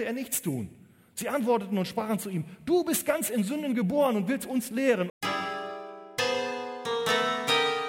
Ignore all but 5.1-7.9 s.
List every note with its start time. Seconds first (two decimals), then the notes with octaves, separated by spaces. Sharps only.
5.23 G3 E4 G#4
6.18 B3 G#4 C5 G#5 A5
6.85 A#3
7.06 A3 B3 A4 A#5
7.47 G4 A#4 D#5 G5 G#5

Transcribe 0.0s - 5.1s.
er nichts tun. Sie antworteten und sprachen zu ihm, du bist ganz in Sünden geboren und willst uns lehren.